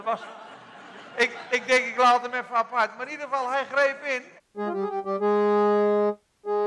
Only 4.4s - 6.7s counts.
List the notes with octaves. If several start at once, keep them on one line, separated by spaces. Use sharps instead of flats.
G#3 G#4
F4
G3 G4
G#4
G3 G4
G3 G4
G#3 G#4
G#3 G#4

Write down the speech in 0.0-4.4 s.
Er was... ik, ik denk, ik laat hem even apart. Maar in ieder geval, hij greep in.